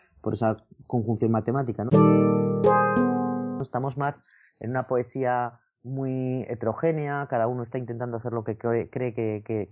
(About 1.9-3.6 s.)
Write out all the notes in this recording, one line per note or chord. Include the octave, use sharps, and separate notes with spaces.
A#2 D#3 G3 A4 D5
G#4 C5
B3